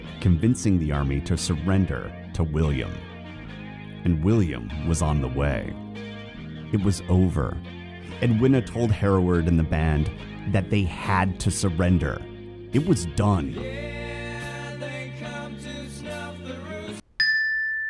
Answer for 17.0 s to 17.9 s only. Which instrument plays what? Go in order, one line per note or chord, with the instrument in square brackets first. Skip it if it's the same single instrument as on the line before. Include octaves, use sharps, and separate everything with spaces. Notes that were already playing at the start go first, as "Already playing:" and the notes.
[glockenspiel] A6